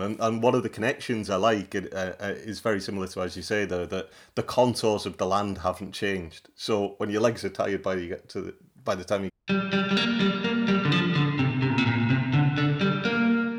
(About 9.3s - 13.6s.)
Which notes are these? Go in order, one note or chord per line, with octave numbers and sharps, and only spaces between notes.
G3
G3
G3
A#3
G3
A#3
G3
D3
F3
D3
C3
C3
A#2
C3
A#2
C3
D3
D3
G3
A#3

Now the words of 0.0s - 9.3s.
And, and one of the connections I like uh, uh, is very similar to, as you say, though, that the contours of the land haven't changed. So when your legs are tired by you get to the, by the time you